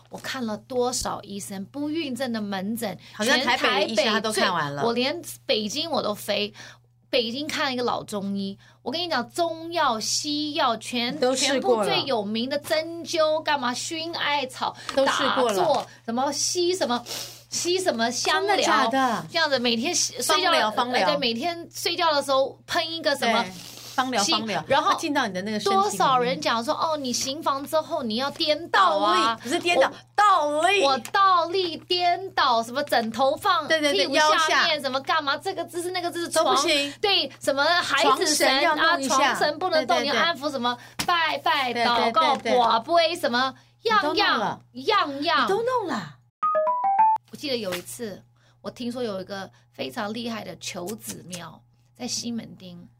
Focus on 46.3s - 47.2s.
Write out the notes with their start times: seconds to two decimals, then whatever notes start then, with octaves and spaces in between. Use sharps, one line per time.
46.43 D#6
46.55 D#5
46.67 B5
46.84 G5
46.99 A5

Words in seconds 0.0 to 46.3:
我看了多少医生，不孕症的门诊，好像台北医生他都看完了，我连北京我都飞。北京看了一个老中医，我跟你讲，中药、西药全全部最有名的针灸，干嘛熏艾草打坐，什么吸什么吸什么香疗，假的？这样子每天睡觉对，每天睡觉的时候喷一个什么。芳疗，芳疗，然后进到你的那个多少人讲说哦，你行房之后你要颠倒啊，不是颠倒，倒立，我倒立颠倒，什么枕头放屁股下面，什么干嘛？这个姿势那个姿势都不行对，什么孩子神啊，床神不能动，你要安抚什么？拜拜祷告，寡杯什么样样样样都弄了。